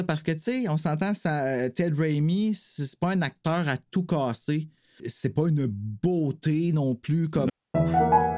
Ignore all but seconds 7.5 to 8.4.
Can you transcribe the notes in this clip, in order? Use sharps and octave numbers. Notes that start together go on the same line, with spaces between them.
E2 E5
F#5
A#3
G#5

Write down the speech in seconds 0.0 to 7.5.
parce que, tu sais, on s'entend, ça- Ted Raimi, c'est pas un acteur à tout casser. C'est pas une beauté non plus, comme...